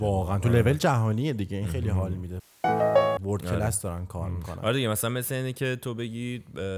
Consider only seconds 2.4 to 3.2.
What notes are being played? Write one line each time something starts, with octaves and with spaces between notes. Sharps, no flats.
A2 E3 F#5
D#5
C#5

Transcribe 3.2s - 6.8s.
world آره. کلاس دارن کار می‌کنن. آره دیگه مثلا مثل اینه که تو بگی